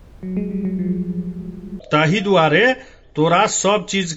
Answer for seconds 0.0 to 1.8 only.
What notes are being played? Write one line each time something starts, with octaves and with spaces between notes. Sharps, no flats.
F#3
G#3
G3
F#3
F3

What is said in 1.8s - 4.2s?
ताही दुआरे तोरा सब चीज़